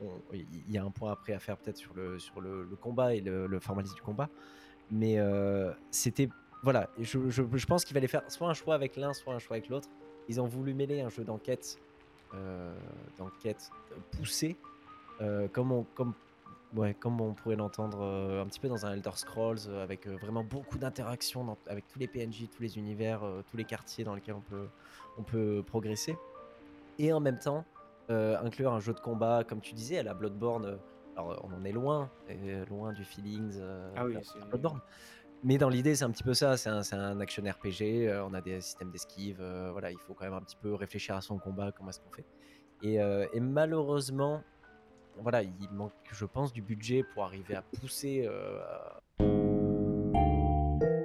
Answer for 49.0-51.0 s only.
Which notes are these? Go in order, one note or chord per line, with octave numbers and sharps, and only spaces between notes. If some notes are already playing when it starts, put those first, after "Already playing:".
G1 G#2
D2 F5 G5
E3 A#4